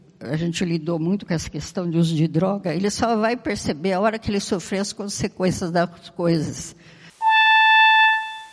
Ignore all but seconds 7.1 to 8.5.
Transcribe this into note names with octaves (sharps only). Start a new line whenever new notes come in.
A5